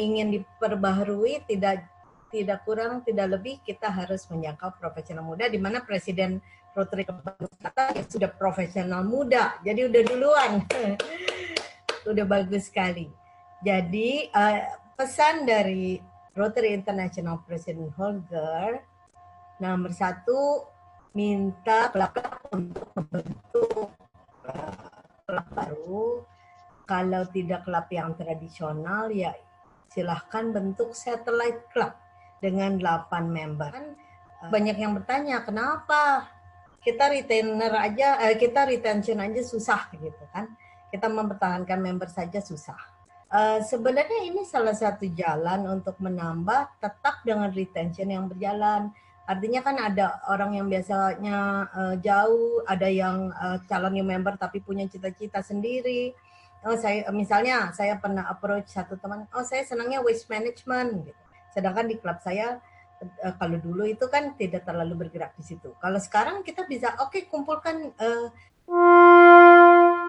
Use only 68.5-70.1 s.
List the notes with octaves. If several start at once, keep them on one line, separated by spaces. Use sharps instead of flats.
F4